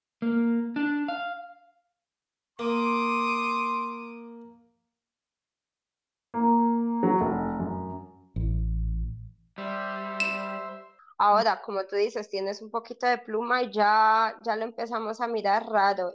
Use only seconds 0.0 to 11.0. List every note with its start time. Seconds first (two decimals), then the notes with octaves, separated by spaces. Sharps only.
0.22 A#3
0.76 D4
1.08 F5
2.59 A#3 C6 D6 D#6
6.34 A#3
7.03 F#3
7.21 F1
7.59 F#2
8.36 A1
9.58 G3 C5 E5
10.20 E7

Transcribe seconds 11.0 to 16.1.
Ahora, como tú dices, tienes un poquito de pluma y ya, ya lo empezamos a mirar raro.